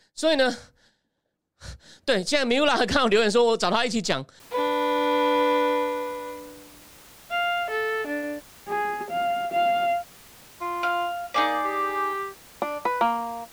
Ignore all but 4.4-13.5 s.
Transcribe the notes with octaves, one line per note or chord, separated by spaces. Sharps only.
D4 B4
F5
A4
D4
G#4
F5
F5
F4
F5
A#3 D#4 G#4 D5
G4
D4
B4
A#3